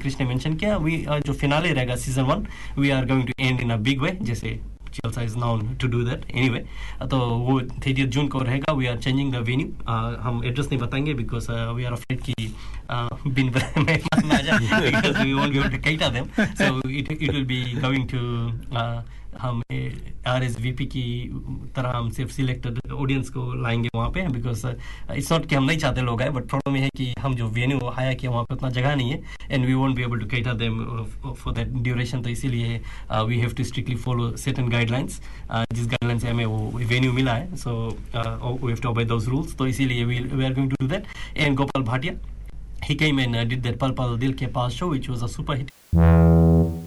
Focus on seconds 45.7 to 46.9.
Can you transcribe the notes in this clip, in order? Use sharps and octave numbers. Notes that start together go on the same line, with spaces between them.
E2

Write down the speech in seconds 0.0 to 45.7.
कृष्ण ने मेंशन किया वी जो फिनाले रहेगा season 1 we are going to end in a big way जैसे Chelsea is known to do that. Anyway तो वो thirty June को रहेगा. We are changing the venue हम एड्रेस नहीं बताएँगे बिकॉज़ वी आर अफ्रेड कि uh, बिन मेहमान आ जाए because we won't be able to cater them so it it will be हम आर एस वी पी की तरह हम सिर्फ़ सिलेक्टेड ऑडियंस को लाएँगे वहाँ पे बिकॉज़ इट्स नॉट कि हम नहीं चाहते लोग आए बट प्रॉब्लम ये है कि हम जो वेन्यू हाया किया वहाँ पे उतना जगह नहीं है and we won't be able to cater them for that duration तो इसीलिए we have to strictly follow certain guidelines जिस गाइडलाइन से हमें वो वेन्यू मिला है so we have to obey those rules तो इसीलिए we are going to do that and Gopal Bhatia he uh, did that Pal Pal Dil Ke Paas show, which was a super hit